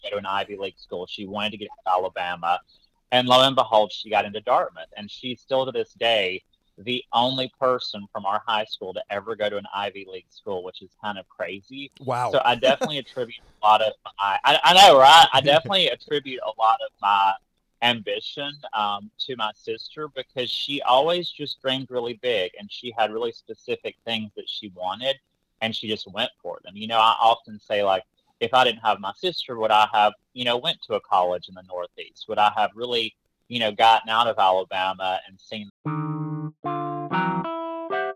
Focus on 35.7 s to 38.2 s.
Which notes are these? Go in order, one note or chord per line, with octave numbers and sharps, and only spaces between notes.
D3 D#3
D3 F4
F2 E3 F#3 F4 G5 A#5
E4
G4 C5 E5 F#5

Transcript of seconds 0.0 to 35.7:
go to an Ivy League school. She wanted to get to Alabama, and lo and behold, she got into Dartmouth, and she still to this day the only person from our high school to ever go to an Ivy League school, which is kind of crazy. Wow. So I definitely attribute a lot of my, I, I know, right? I definitely attribute a lot of my ambition um, to my sister because she always just dreamed really big and she had really specific things that she wanted and she just went for them. You know, I often say, like, if I didn't have my sister, would I have, you know, went to a college in the Northeast? Would I have really you know, gotten out of Alabama and seen